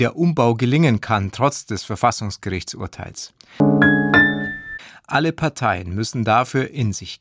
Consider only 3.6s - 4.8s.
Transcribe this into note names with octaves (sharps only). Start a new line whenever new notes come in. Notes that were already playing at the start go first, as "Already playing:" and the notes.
Already playing: D3 G#3 C#4
G#6
A6